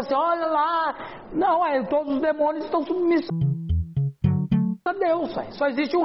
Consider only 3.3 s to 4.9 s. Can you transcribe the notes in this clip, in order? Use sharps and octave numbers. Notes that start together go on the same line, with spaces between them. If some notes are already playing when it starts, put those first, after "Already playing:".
Already playing: E3
C#3
E2
C#3
G2 D3 F#3
D3 F#3 A3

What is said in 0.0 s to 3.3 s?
assim, olha lá. Não, é, todos os demônios estão submissos